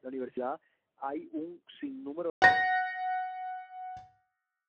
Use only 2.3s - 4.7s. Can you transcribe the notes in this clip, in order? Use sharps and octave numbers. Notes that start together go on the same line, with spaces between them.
F#5 A#6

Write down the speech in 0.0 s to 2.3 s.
la universidad hay un sinnúmero